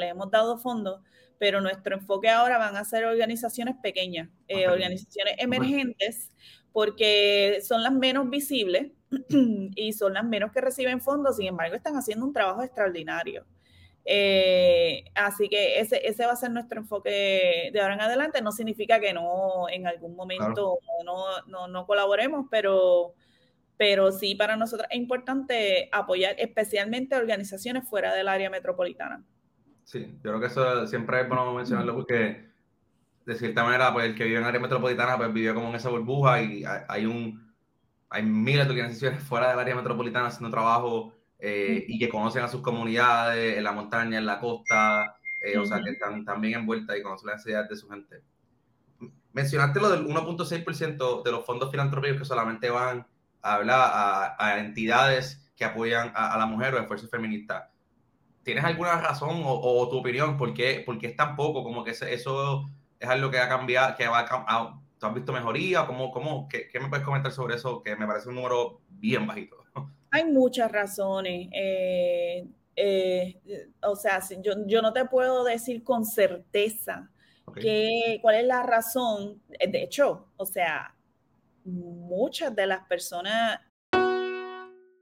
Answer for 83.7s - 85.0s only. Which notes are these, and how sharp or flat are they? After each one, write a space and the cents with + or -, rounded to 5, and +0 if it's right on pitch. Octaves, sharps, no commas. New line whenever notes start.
B3 -25 F#4 +0